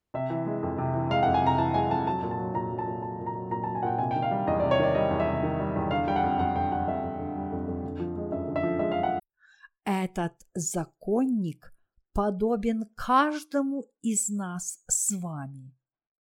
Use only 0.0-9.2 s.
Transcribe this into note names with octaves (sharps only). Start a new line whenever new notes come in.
C3 E5
E3
G#3
F2
C3
E3
G#3 F5
F2 F#5
G#5
C3 A#5
E3 A5
G#3 G#5
F2 A5
F#3 A5
A#2
A5
F#3
A#2 A#5
F#3
A5
A#2
F#3 A5
A#2
A#5
F#3
A#2 A#5
F#3 A5
G#5
A#2 F#5 G5
C3 G#5
D#3 G5
F5
G3
E2 D#5
C3 D5
C#5
D#3 D5
G3 D#5
E2
E5
C3
D#3
G3
E2
D3 F5
G3 G5
F#5
F2
F2 F#5
D3 G5
G3 F#5
F2 E5
F2
D3
G3
F2
F2
D3
F3
G#3
F#2 E5
D3
E5
F3
G#3 E5
F5
F#5